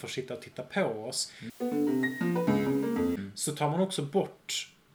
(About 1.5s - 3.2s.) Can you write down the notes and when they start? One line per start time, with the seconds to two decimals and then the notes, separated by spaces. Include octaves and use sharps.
1.60 B3
1.71 D3
1.87 C3
2.03 A#6
2.21 F3
2.35 B4
2.47 C#2
2.66 C#3
2.82 A#3
2.96 F2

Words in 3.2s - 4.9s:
Så tar man också bort